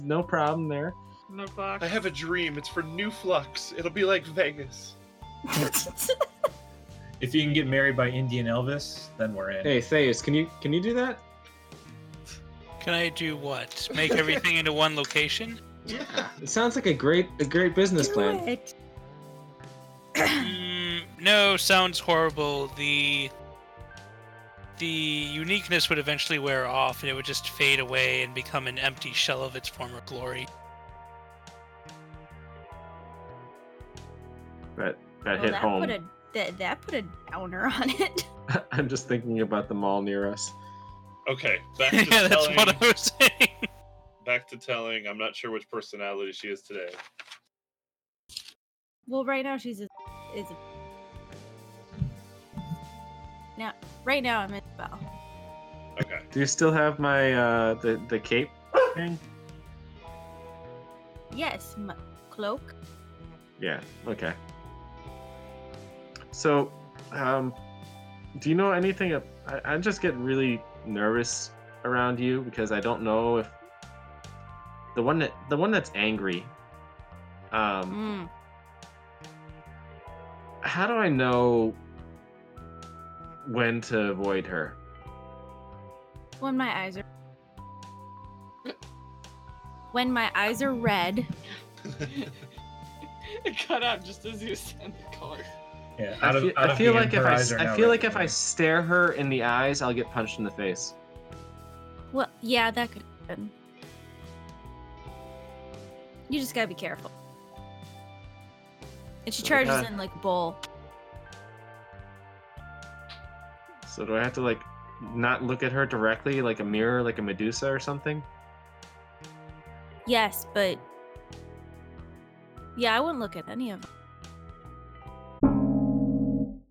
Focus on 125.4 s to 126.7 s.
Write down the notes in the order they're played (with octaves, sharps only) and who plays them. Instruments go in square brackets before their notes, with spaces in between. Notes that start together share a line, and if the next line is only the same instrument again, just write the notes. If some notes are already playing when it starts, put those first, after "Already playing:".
[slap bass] F1 G#3 C4 C#4